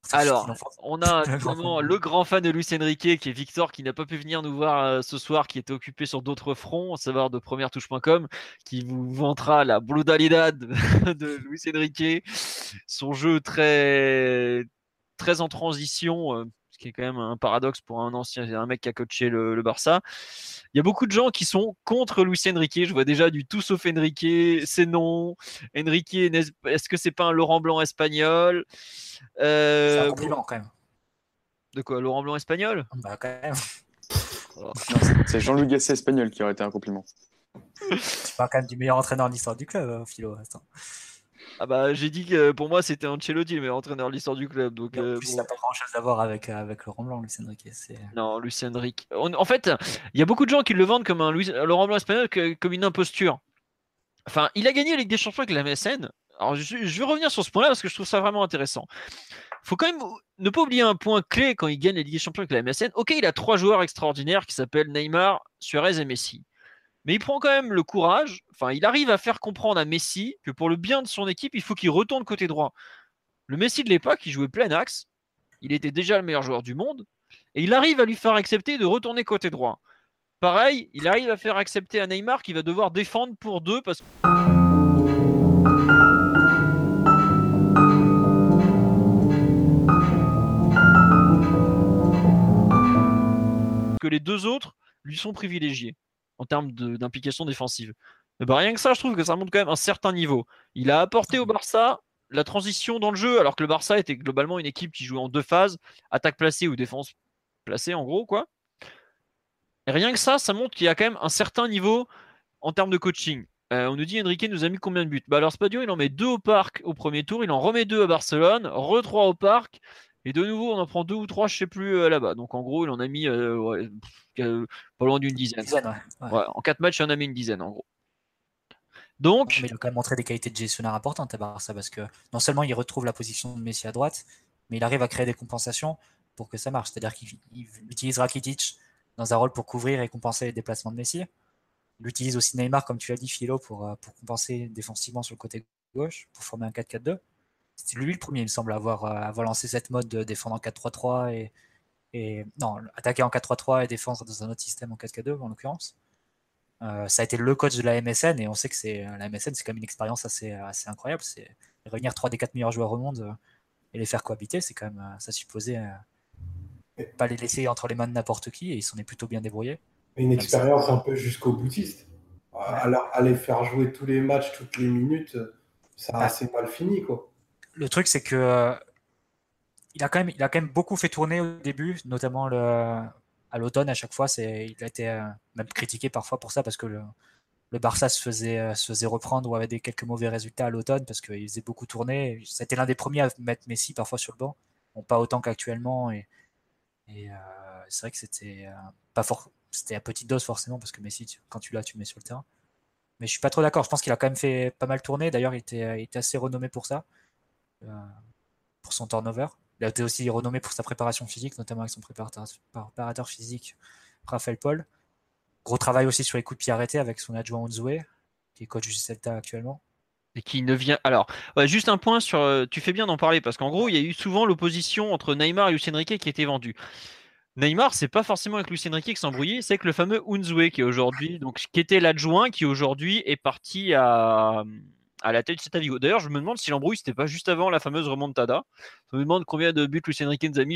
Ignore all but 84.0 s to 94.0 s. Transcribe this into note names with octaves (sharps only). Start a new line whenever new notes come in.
F3 D#6
F2
D3
C#3
F1
F2
D3 D#6
G1 F6
E6
F#2
E3 F6
G1
G2
D#3 E6
G#1
G2
D3 D#6
A1
G2
F3
A#1
G#2
D3
F1
D#2
F3 D#6
A#1
A2
F3
F6
F2
E6
D3
D#6
E3
A1
G2
F3
A#1
G#2
B3 D6
A2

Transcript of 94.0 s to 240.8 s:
que les deux autres lui sont privilégiés en termes d'implication défensive. Bah, rien que ça, je trouve que ça montre quand même un certain niveau. Il a apporté au Barça la transition dans le jeu, alors que le Barça était globalement une équipe qui jouait en deux phases, attaque placée ou défense placée, en gros, quoi. Et rien que ça, ça montre qu'il y a quand même un certain niveau en termes de coaching. Euh, on nous dit Enrique nous a mis combien de buts? Bah alors Spadio, il en met deux au parc au premier tour, il en remet deux à Barcelone, re trois au parc, et de nouveau on en prend deux ou trois, je sais plus euh, là-bas. Donc en gros, il en a mis euh, ouais, pff, pas loin d'une dizaine. Dizaine, ouais. Ouais. Ouais, en quatre matchs, il en a mis une dizaine en gros. Donc, mais il a quand même montré des qualités de gestionnaire importantes à Barça parce que non seulement il retrouve la position de Messi à droite, mais il arrive à créer des compensations pour que ça marche. C'est-à-dire qu'il utilise Rakitic dans un rôle pour couvrir et compenser les déplacements de Messi. Il utilise aussi Neymar, comme tu l'as dit, Philo, pour, euh, pour compenser défensivement sur le côté gauche, pour former un 4-4-2. C'était lui le premier, il me semble, à avoir, euh, avoir lancé cette mode de défendre en 4-3-3 et, et non, attaquer en 4-3-3 et défendre dans un autre système en 4-4-2 en l'occurrence. Euh, ça a été le coach de la MSN et on sait que c'est la MSN, c'est quand même une expérience assez, assez incroyable. C'est réunir 3 des 4 meilleurs joueurs au monde et les faire cohabiter, c'est quand même, ça supposait pas les laisser entre les mains de n'importe qui et ils s'en est plutôt bien débrouillés. Une expérience un peu jusqu'au boutiste. Alors, aller faire jouer tous les matchs, toutes les minutes, ça a assez mal fini, quoi. Le truc, c'est que euh, il a quand même, il a quand même beaucoup fait tourner au début, notamment le, à l'automne. À chaque fois, c'est, il a été euh, même critiqué parfois pour ça parce que le, Barça se faisait, euh, se faisait reprendre ou avait des quelques mauvais résultats à l'automne parce qu'il faisait beaucoup tourner. C'était l'un des premiers à mettre Messi parfois sur le banc, bon, pas autant qu'actuellement et, et c'est vrai que c'était pas fort c'était à petite dose forcément parce que Messi, quand tu l'as, tu le mets sur le terrain. Mais je suis pas trop d'accord. Je pense qu'il a quand même fait pas mal tourner. D'ailleurs, il était, assez renommé pour ça, euh, pour son turnover. Il a été aussi renommé pour sa préparation physique, notamment avec son préparateur, physique, Raphaël Paul. Gros travail aussi sur les coups de pied arrêtés avec son adjoint Onzoué, qui est coach du Celta actuellement. Et qui ne vient. Alors, juste un point sur. Euh, tu fais bien d'en parler parce qu'en gros, il y a eu souvent l'opposition entre Neymar et Lucien Riquet qui était vendu. Neymar, c'est pas forcément avec Lucien Riquet qui s'embrouillait, c'est avec le fameux Unzue qui est aujourd'hui, donc qui était l'adjoint, qui aujourd'hui est parti à, à la tête de cet Vigo. D'ailleurs, je me demande si l'embrouille c'était pas juste avant la fameuse remontada. Je me demande combien de buts Lucien Riquet nous a mis.